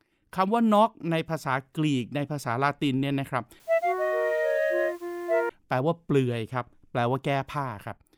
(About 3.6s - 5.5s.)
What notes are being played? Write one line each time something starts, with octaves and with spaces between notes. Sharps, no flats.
E5
F#4 F5
D#5
A#4
C#5
F4
F4
A#4 E5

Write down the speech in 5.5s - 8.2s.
แปลว่าเปลือยครับ แปลว่าแก้ผ้าครับ